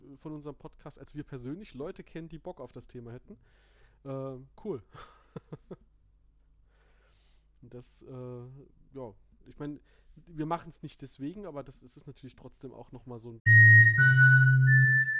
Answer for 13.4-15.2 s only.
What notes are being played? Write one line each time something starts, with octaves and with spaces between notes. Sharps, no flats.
A2 A#6
C3 F#6
A6